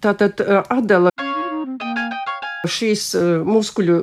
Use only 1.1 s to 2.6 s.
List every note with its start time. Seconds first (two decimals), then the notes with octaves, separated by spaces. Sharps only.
1.18 C#4 C#5 F5
1.34 D#4
1.44 F4
1.50 D#4
1.66 C4
1.80 A#3 D#5 G5
1.96 F5 G#5
2.11 D#5 G5
2.26 C#5 F5
2.42 F5 G#5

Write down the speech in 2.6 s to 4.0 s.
šīs uh, muskuļu,